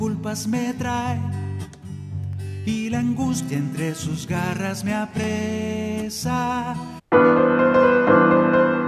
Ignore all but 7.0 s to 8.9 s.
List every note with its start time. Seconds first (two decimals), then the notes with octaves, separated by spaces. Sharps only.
7.12 G1 G2 E3 B3 D4 B4
7.36 C5
7.59 C5
7.74 C5
7.83 B4
8.07 G1 G2 E3 B3 D4 C5
8.31 C5
8.53 C5